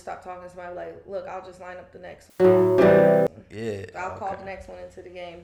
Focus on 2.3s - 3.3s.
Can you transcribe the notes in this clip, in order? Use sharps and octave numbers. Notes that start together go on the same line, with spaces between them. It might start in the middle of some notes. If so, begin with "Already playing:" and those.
A2 F#3
C3 E3 G3